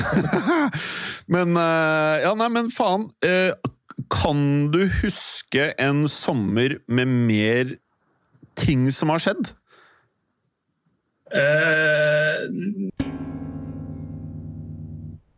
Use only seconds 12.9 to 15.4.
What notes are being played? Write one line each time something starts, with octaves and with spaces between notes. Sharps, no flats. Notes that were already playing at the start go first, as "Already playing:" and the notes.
G1 D#2 C4 C#4